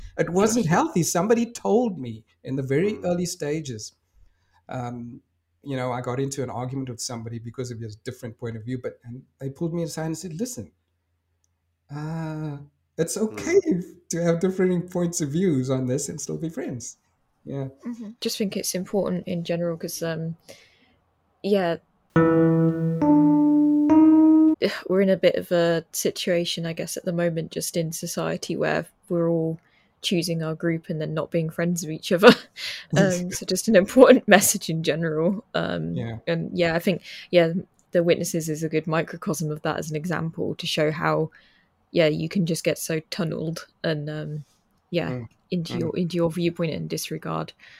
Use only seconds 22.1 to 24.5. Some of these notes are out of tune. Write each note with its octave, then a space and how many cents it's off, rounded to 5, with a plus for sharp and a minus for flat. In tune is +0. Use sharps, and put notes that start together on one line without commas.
E3 -15
D4 +15
D#4 +20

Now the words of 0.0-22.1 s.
It wasn't healthy. Somebody told me in the very early stages, um, you know, I got into an argument with somebody because of his different point of view, but and they pulled me aside and said, "Listen, uh, it's okay mm. to have different points of views on this and still be friends." Yeah, mm-hmm. just think it's important in general because, um, yeah,